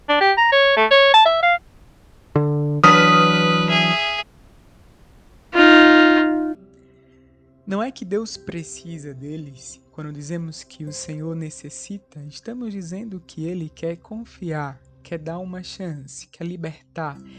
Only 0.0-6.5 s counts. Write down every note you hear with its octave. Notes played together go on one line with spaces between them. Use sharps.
D4
G4
A#5
C#5
A3
C#5
A5
E5
F5
D3
E3 F#3 D4 B4 D#6 F6 B6
G#4 E5
D#4 F4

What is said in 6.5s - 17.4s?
Não é que Deus precisa deles. Quando dizemos que o Senhor necessita, estamos dizendo que Ele quer confiar, quer dar uma chance, quer libertar,